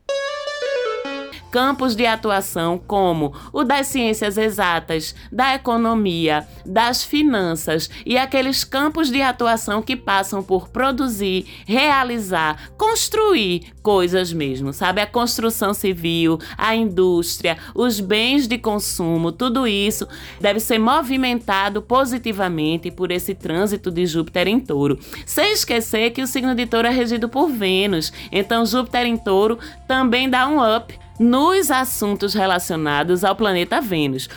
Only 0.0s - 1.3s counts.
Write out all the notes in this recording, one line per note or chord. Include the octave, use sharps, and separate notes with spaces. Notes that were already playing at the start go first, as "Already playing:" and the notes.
C#5
D5
D5
B4
C#5
B4
A4
C#4